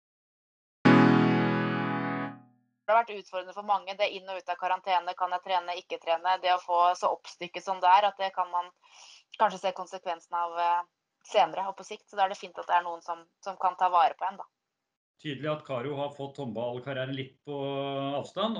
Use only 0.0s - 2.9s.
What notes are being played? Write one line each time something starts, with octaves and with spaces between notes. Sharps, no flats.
B2 E3 G#3 B3 C#4